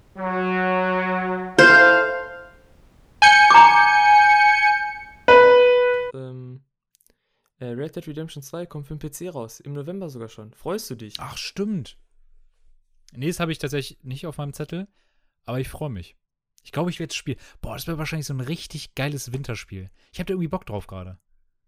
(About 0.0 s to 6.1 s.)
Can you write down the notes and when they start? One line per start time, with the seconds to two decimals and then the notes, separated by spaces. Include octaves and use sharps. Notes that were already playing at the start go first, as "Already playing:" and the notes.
0.18 F#3
1.58 E4 A4 C5 F5
3.22 G#5 G6 C#7
3.50 A#5 D6
5.28 B4